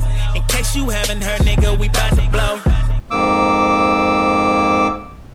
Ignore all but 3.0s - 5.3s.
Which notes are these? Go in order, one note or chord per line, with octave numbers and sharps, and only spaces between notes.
F2 G#2 A#3 D6 E6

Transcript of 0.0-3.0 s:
In case you haven't heard, nigga, we bout to blow.